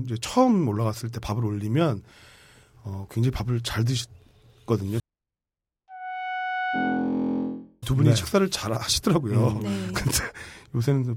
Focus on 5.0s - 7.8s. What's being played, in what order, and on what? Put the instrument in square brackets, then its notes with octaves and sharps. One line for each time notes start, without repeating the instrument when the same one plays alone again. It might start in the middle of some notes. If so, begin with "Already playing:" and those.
[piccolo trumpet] F#5
[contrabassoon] F1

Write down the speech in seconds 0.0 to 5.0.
이제 처음 올라갔을 때 밥을 올리면 어, 굉장히 밥을 잘 드셨거든요.